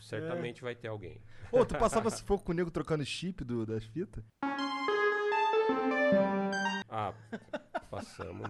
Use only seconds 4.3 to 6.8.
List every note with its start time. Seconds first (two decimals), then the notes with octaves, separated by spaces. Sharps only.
4.42 C#4
4.58 C6
4.88 G#4
5.12 G#4
5.32 A5
5.53 A4
5.69 C4
5.91 D5
6.12 G3
6.53 G6
6.65 A#5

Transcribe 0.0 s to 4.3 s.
certamente vai ter alguém. Ô, tu passava sufoco com o nego trocando chip do, das fitas?